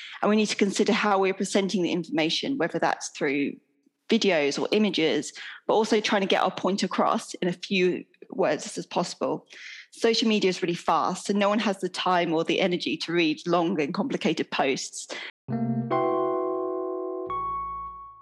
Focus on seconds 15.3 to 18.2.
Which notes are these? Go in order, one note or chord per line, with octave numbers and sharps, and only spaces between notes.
C3 A3 A#3
E4 F#4 B4 E5 G5 C6
A1 C#6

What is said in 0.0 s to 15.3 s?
And we need to consider how we're presenting the information, whether that's through videos or images, but also trying to get our point across in a few words as possible social media is really fast and no one has the time or the energy to read long and complicated posts.